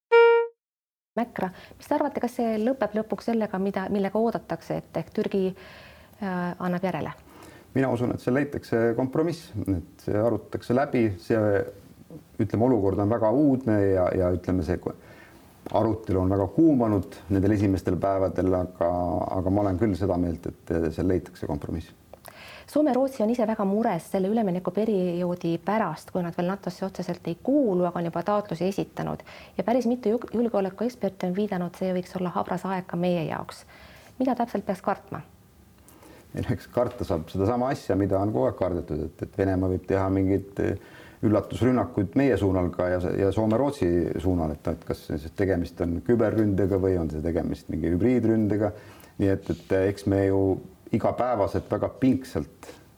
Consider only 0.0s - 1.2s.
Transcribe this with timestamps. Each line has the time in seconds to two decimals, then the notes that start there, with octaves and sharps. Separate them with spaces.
0.12 A#4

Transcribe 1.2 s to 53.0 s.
mäkra. mis te arvate, kas see lõpeb lõpuks sellega, mida, millega oodatakse, et ehk Türgi äh, annab järele? mina usun, et seal leitakse kompromiss, et see arutatakse läbi, see ütleme, olukord on väga uudne ja, ja ütleme, see arutelu on väga kuumanud nendel esimestel päevadel, aga, aga ma olen küll seda meelt, et seal leitakse kompromiss Soome Rootsi on ise väga mures selle üleminekuperioodi pärast, kui nad veel NATO-sse otseselt ei kuulu, aga on juba taotlusi esitanud ja päris mitu julgeolekueksperti on viidanud, see võiks olla habras aeg ka meie jaoks. mida täpselt peaks kartma? eks karta saab sedasama asja, mida on kogu aeg kardetud, et, et Venemaa võib teha mingeid eh, üllatusrünnakuid meie suunal ka ja, ja Soome-Rootsi suunal, et, et kas tegemist on küberründega või on see tegemist mingi hübriidründega. nii et, et eks me ju igapäevaselt väga pingsalt